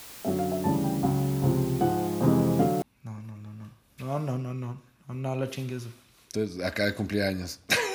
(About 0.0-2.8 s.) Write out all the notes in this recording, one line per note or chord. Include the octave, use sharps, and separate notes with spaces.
F#2 D3 F#3 E5
F5
E5
D2 C#3 E3 G3 A5
G5
C#2 C#3 F#3
C#2 C3 F3
G#2 F3 G#3 F#5
F2 C3 E3 G#3
D3 F#3 F5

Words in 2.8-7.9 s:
no, no, no, no. No, no, no, no. No, no la chingues. Entonces, acaba de cumplir años.